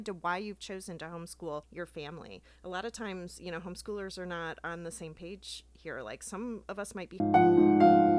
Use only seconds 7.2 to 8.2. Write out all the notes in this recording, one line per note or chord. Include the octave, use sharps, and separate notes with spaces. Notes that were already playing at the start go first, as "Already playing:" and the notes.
Already playing: G#2 F3 F5
F3 F#5
G#2
F3 F5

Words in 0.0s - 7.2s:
to why you've chosen to homeschool your family. A lot of times, you know, homeschoolers are not on the same page here. Like some of us might be